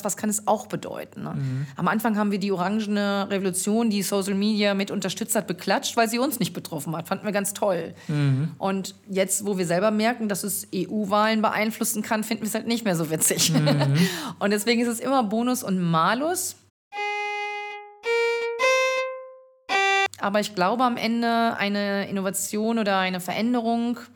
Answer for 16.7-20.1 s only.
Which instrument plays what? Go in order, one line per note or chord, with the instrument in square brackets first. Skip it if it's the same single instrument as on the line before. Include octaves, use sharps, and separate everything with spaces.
[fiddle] G#4
A#4
C5
G4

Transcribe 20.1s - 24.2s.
Aber ich glaube am Ende eine Innovation oder eine Veränderung,